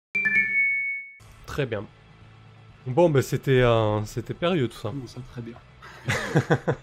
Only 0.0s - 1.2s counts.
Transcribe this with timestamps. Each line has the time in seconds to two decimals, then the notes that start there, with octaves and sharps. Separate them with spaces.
0.15 D7
0.25 A6
0.35 C#7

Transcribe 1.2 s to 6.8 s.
très bien. Bon, ben c'était euh, c'était périlleux tout ça. Ça, très bien.